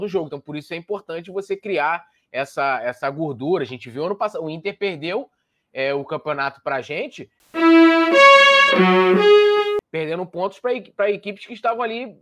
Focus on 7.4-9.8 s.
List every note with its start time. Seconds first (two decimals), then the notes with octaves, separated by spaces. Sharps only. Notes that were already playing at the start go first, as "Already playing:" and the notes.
7.57 E4
8.15 C#5
8.78 F#3
9.18 G#4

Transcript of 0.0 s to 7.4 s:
do jogo. Então, por isso é importante você criar essa, essa gordura. A gente viu ano passado, o Inter perdeu é, o campeonato para a gente,